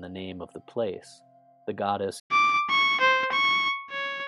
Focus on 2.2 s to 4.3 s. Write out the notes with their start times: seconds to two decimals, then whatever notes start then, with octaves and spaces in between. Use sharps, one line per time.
2.32 D6
2.70 C#6
3.00 C5
3.32 C#6
3.90 C#5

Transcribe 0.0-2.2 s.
the name of the place. The goddess